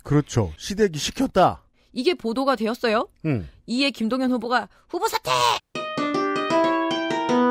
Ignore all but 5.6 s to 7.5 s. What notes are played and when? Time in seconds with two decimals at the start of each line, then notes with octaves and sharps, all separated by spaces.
5.75 D#5
5.97 D4
6.14 G4
6.36 D#5
6.50 E4
6.64 C#5
6.91 G5
7.10 A#4
7.29 B3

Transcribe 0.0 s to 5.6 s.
그렇죠. 시댁이 시켰다. 이게 보도가 되었어요. 음. 이에 김동연 후보가 후보 사퇴!